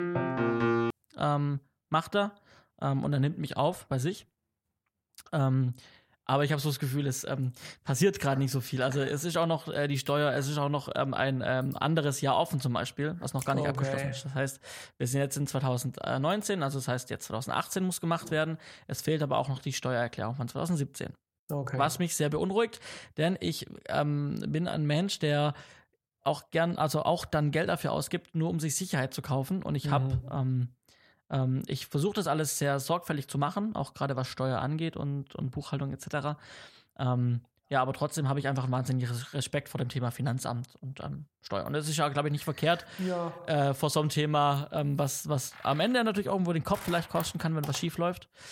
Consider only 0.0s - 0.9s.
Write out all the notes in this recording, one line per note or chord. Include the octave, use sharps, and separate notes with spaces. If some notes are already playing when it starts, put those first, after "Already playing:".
Already playing: F3
C3
A#2
A#2